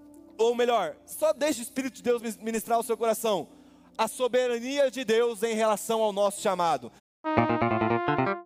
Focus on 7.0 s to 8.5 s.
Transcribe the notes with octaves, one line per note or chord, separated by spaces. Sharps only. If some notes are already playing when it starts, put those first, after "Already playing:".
D#4
A#2
A#2
A#2 F4
A2
A2
A#2
D3
C3
G3